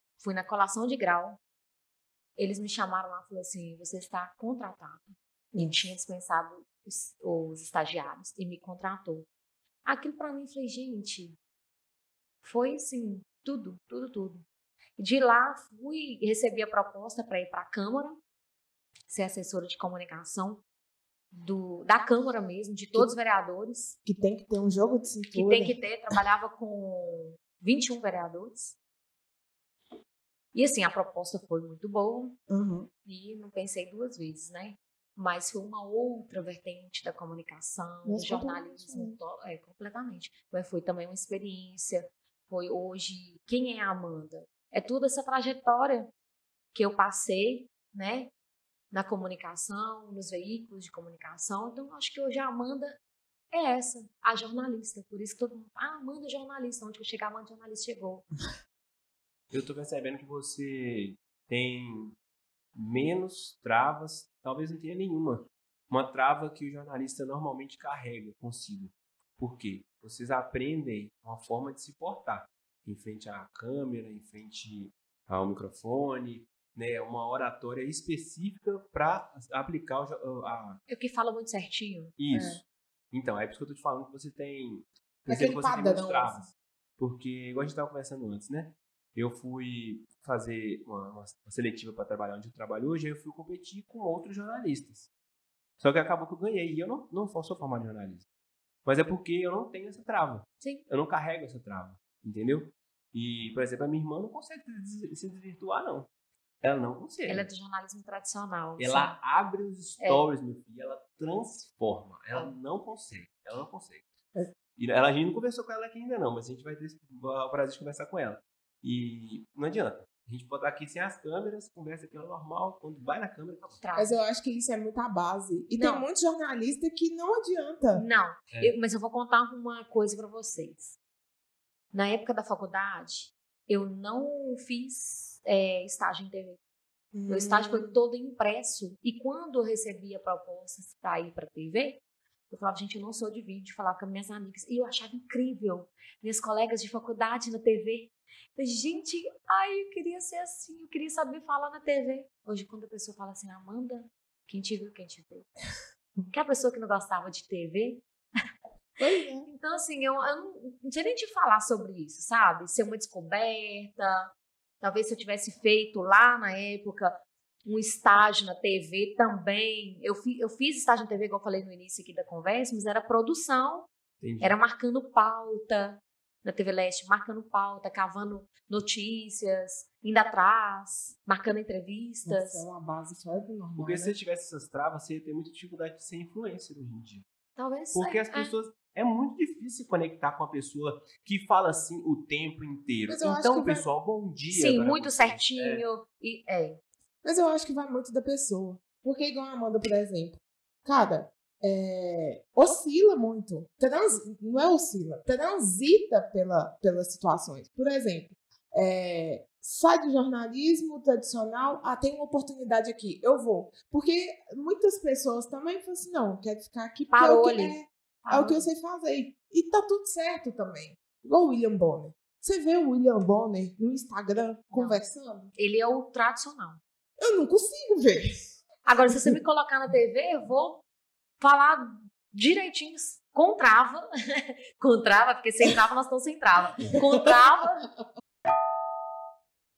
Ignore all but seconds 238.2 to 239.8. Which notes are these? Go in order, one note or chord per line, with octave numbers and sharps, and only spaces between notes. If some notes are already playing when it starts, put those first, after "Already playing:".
E5 F#5 A5 D#6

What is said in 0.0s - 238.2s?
fui na colação de grau. Eles me chamaram lá e falaram assim: você está contratado. E tinha dispensado os, os estagiários e me contratou. Aquilo para mim, falei, gente, foi assim, tudo, tudo, tudo. De lá fui, recebi a proposta para ir para a Câmara, ser assessora de comunicação do, da Câmara mesmo, de todos os vereadores. Que tem que ter um jogo de cintura. Que tem que ter, trabalhava com 21 vereadores. E assim, a proposta foi muito boa Uhum. e não pensei duas vezes, né? Mas foi uma outra vertente da comunicação, do jornalismo, to- é, completamente. Mas foi também uma experiência. Foi hoje, quem é a Amanda? É toda essa trajetória que eu passei, né? Na comunicação, nos veículos de comunicação. Então, acho que hoje a Amanda é essa, a jornalista. Por isso que todo mundo, ah, Amanda é jornalista. Onde eu chegar, Amanda é jornalista chegou. Eu tô percebendo que você tem menos travas, talvez não tenha nenhuma. Uma trava que o jornalista normalmente carrega consigo. Por quê? Vocês aprendem uma forma de se portar em frente à câmera, em frente ao microfone, né? Uma oratória específica para aplicar o, a, Eu que falo muito certinho. isso. Então, é por isso que eu tô te falando que você tem. Aquele que você tem padrão, muitas travas. Porque, igual a gente estava conversando antes, né? Eu fui fazer uma, uma seletiva para trabalhar onde eu trabalho hoje, aí eu fui competir com outros jornalistas. Só que acabou que eu ganhei. E eu não, não sou formado em jornalismo. Mas é porque eu não tenho essa trava. Sim. Eu não carrego essa trava. Entendeu? E, por exemplo, a minha irmã não consegue se desvirtuar, não. Ela não consegue. Ela é do jornalismo tradicional. Ela sim. abre os É. stories, meu filho, ela transforma. Ela Ah. não consegue. Ela não consegue. É. E ela, a gente não conversou com ela aqui ainda não, mas a gente vai ter o prazer de conversar com ela. E não adianta. A gente pode estar aqui sem as câmeras, conversa aqui é normal, quando vai na câmera, acabou. Traz. Mas eu acho que isso é muito a base. E Não. tem muito jornalista que não adianta. Não, É. eu- mas eu vou contar uma coisa pra vocês. Na época da faculdade, eu não fiz é, estágio em TV. Meu estágio foi todo impresso. E quando eu recebia propostas para ir para TV, eu falava, gente, eu não sou de vídeo, falava com as minhas amigas. E eu achava incrível. Minhas colegas de faculdade na TV. Eu, gente, ai, eu queria ser assim, eu queria saber falar na TV. Hoje, quando a pessoa fala assim, Amanda, quem te viu, quem te vê. Que a pessoa que não gostava de TV. É. Então, assim, eu, eu não, não sei nem te falar sobre isso, sabe? Ser uma descoberta. Talvez se eu tivesse feito lá na época um estágio na TV também. Eu, fi, eu fiz estágio na TV, igual eu falei no início aqui da conversa, mas era produção, Entendi. era marcando pauta na TV Leste, marcando pauta, cavando notícias, indo atrás, marcando entrevistas. Nossa, é uma base fora do normal. Porque né? se você tivesse essas travas, você ia ter muita dificuldade de ser influencer hoje em dia. Talvez. Porque é, as é. pessoas. É muito difícil se conectar com uma pessoa que fala assim o tempo inteiro. Então, que vai- pessoal, bom dia. Sim, muito vocês. certinho. E, é. Mas eu acho que vai muito da pessoa. Porque, igual a Amanda, por exemplo, cara, é, oscila muito. Trans, não é oscila, transita pela, pelas situações. Por exemplo, é, sai do jornalismo tradicional, ah, tem uma oportunidade aqui, eu vou. Porque muitas pessoas também falam assim, não, quero ficar aqui porque Parou é é, é o que eu sei fazer. E tá tudo certo também. Igual o William Bonner. Você vê o William Bonner no Instagram conversando? Ele é o tradicional. Eu não consigo ver. Agora, se você me colocar na TV, eu vou falar direitinho, com trava. com trava, porque sem trava nós estamos sem trava. Com trava,